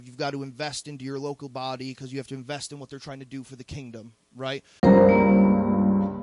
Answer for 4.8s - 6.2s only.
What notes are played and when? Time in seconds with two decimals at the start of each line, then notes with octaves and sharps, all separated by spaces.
4.83 C#2 G2 A#4 C5 A#5
5.09 A#3